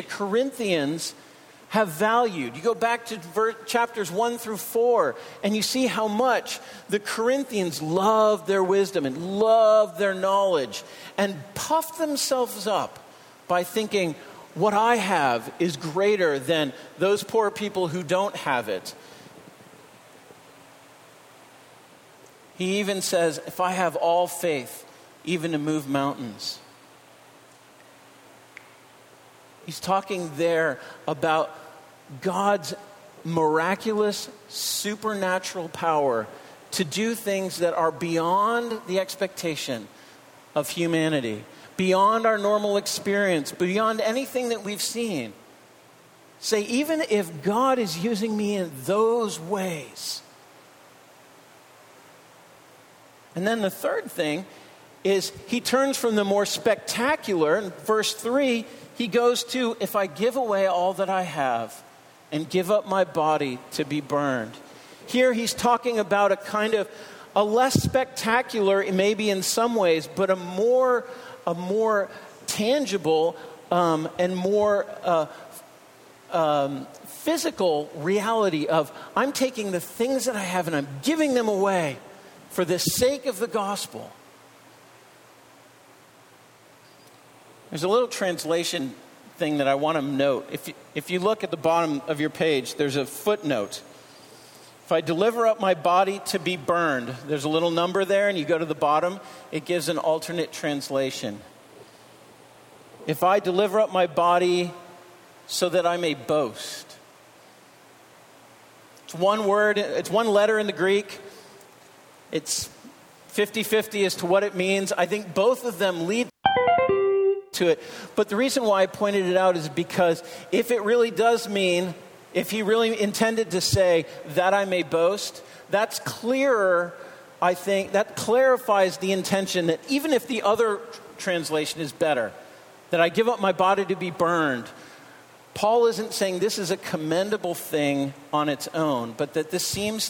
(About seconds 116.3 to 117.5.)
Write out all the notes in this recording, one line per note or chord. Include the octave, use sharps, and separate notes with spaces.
G5
B4
F5
C5
G4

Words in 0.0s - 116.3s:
Corinthians have valued. You go back to chapters 1 through 4, and you see how much the Corinthians loved their wisdom and loved their knowledge and puffed themselves up by thinking, what I have is greater than those poor people who don't have it. He even says, if I have all faith, even to move mountains. He's talking there about God's miraculous, supernatural power to do things that are beyond the expectation of humanity, beyond our normal experience, beyond anything that we've seen. Say, even if God is using me in those ways. And then the third thing is he turns from the more spectacular, in verse 3, he goes to, if I give away all that I have and give up my body to be burned. Here he's talking about a kind of a less spectacular, maybe in some ways, but a more, a more tangible um, and more uh, um, physical reality of I'm taking the things that I have and I'm giving them away for the sake of the gospel. There's a little translation thing that I want to note. If you, if you look at the bottom of your page, there's a footnote. If I deliver up my body to be burned, there's a little number there, and you go to the bottom, it gives an alternate translation. If I deliver up my body so that I may boast. It's one word, it's one letter in the Greek. It's 50 50 as to what it means. I think both of them lead